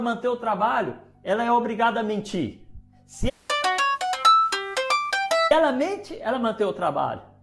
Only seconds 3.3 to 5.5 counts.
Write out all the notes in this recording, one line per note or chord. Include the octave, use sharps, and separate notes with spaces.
D5
F#4
C#5
F#5
C4
E6
G4
C5
D6
G5
E5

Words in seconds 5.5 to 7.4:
ela mente, ela mantém o trabalho.